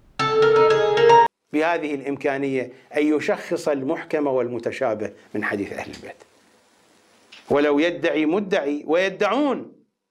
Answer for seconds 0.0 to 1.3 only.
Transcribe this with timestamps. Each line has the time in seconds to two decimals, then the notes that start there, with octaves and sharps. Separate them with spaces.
0.19 A4
0.42 A#4
0.56 D#4
0.70 G#4
0.97 A#3
1.09 A#5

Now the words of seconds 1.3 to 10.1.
بهذه الإمكانية أن يشخص المحكم والمتشابه من حديث أهل البيت. ولو يدعي مدعي ويدعون.